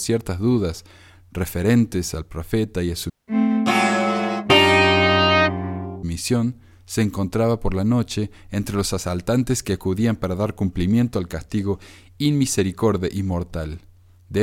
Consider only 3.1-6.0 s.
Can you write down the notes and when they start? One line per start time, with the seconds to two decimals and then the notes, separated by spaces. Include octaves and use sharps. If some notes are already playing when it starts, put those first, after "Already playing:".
3.29 A3 C4
3.66 A2 F#3 G#3 F4
4.50 F#2 D4 D#4 F4 G4